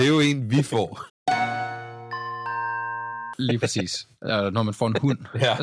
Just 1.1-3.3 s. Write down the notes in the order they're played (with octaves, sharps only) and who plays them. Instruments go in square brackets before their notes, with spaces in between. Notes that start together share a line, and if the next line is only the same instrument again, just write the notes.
[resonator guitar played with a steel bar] A#2 F#5
[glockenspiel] C6 A6
A#5 G6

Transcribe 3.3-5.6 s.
Lige præcis. Når man får en hund, Ja.